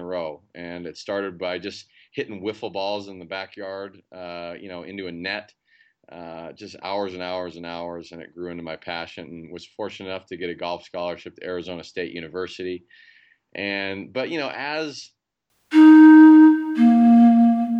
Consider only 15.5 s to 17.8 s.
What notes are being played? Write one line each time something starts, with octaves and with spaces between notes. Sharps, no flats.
D#4
A#3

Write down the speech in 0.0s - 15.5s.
row. And it started by just hitting wiffle balls in the backyard, uh, you know, into a net, uh, just hours and hours and hours. And it grew into my passion and was fortunate enough to get a golf scholarship to Arizona State University. And, but, you know, as